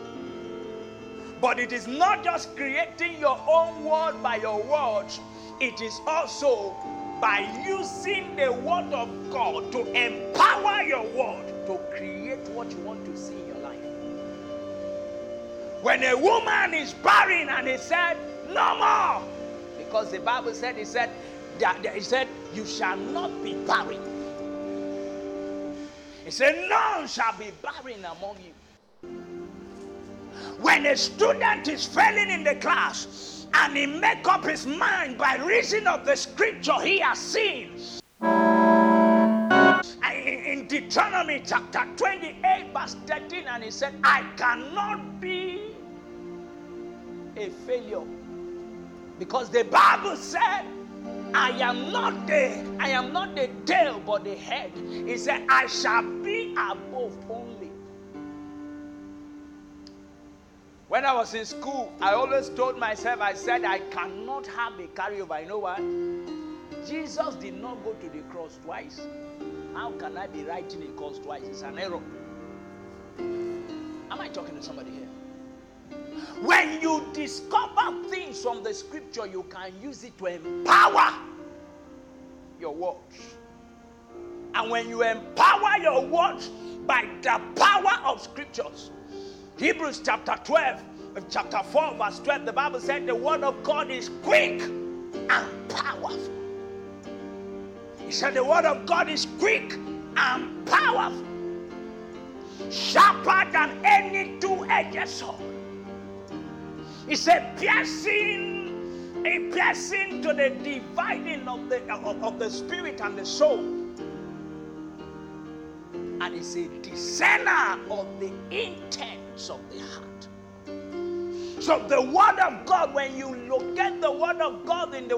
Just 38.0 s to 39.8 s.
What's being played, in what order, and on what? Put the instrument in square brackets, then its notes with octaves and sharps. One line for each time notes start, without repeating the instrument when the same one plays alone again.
[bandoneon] F#3 G3 E4 [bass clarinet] A3
[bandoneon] C3 G3 G#3 [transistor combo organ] C#4 F#4 F#5